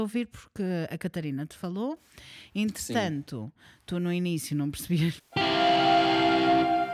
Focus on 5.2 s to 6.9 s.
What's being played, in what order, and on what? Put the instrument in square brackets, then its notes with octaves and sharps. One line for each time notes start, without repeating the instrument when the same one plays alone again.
[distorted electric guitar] E4 G4 [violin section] F5 G5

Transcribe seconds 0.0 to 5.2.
a ouvir porque a Catarina te falou. Entretanto, tu no início não percebias